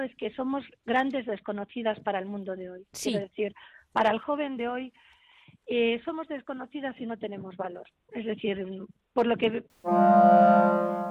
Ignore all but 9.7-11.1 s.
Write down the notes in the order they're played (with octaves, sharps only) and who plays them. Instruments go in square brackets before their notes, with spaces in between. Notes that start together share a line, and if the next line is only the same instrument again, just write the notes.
[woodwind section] F3 G3 G#3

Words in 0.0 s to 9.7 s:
es que somos grandes desconocidas para el mundo de hoy. Quiero decir, para el joven de hoy eh, somos desconocidas y no tenemos valor. Es decir, por lo que